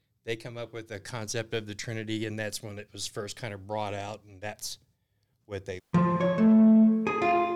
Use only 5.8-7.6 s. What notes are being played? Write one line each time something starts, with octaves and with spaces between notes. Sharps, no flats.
F3
C#5
A3
G#4
F4